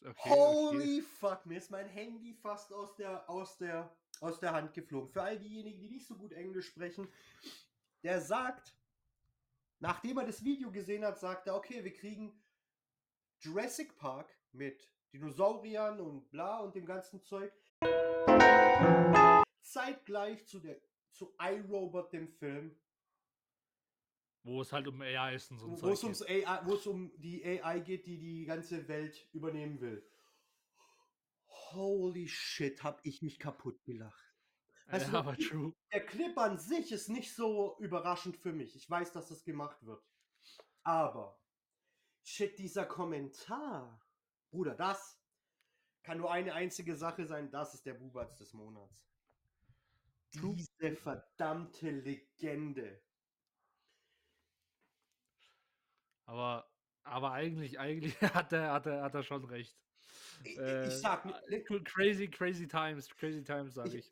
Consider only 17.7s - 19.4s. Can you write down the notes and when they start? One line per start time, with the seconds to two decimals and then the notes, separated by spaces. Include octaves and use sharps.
17.82 E4 B4
18.28 A3 C4 D#4 F4
18.40 B4 C5 F#5 G5 A#5
18.79 E3 F3 C#4
19.13 E4 G#4 A5